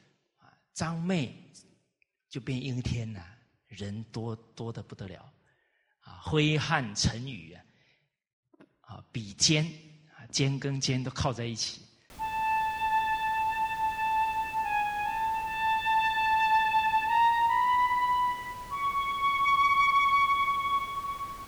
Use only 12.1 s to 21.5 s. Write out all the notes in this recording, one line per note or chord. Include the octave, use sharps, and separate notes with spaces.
A5
A5
G#5
A5
A5
A#5
B5
B5
C#6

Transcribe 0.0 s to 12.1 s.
啊，张妹就变阴天了，人多多的不得了啊，挥汗成雨啊，啊，比肩啊，肩跟肩都靠在一起，